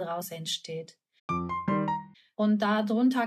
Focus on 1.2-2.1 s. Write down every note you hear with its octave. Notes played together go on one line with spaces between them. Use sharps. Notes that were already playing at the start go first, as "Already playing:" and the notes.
F2 D6
C6
D#3 G3 C6
A#5